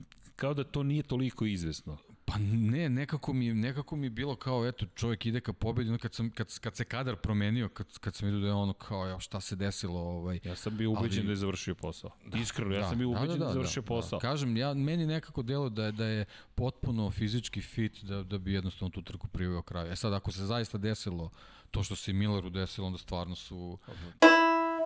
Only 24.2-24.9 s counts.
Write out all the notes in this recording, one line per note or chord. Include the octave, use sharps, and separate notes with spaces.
E4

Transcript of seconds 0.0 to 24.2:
kao da to nije toliko izvesno? Pa ne, nekako mi, nekako mi je bilo kao, eto, čovjek ide ka pobedi, kad, sam, kad, kad se kadar promenio, kad, kad sam vidio da je ono kao, evo, šta se desilo, ovaj... Ja sam bio ubeđen ali, da je završio posao. Da, Iskreno, ja da, sam bio ubeđen da, da, da, da je završio da, posao. Da. Kažem, ja, meni nekako delo da je, da je potpuno fizički fit da, da bi jednostavno tu trku priveo kraju. E sad, ako se zaista desilo to što se Milleru desilo, onda stvarno su